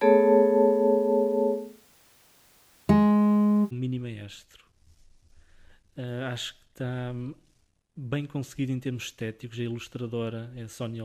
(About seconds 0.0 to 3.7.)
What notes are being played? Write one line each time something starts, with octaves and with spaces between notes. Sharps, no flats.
A3 B3 G#4 A4 C#5 A5
G#3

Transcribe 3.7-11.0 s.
Mini Maestro. Uh, acho que está bem conseguido em termos estéticos. A ilustradora é a Sónia